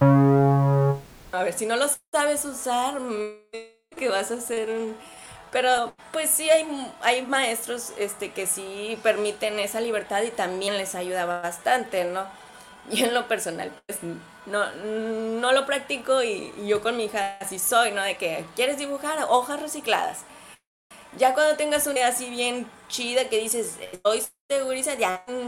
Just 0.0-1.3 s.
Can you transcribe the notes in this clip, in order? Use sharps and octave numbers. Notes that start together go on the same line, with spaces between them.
C#3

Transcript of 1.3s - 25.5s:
A ver, si no lo sabes usar, que vas a hacer un... Pero pues sí hay, hay maestros este, que sí permiten esa libertad y también les ayuda bastante, ¿no? Yo en lo personal, pues no, no lo practico y, yo con mi hija así soy, ¿no? De que quieres dibujar hojas recicladas. Ya cuando tengas una idea así bien chida que dices, estoy seguriza, ya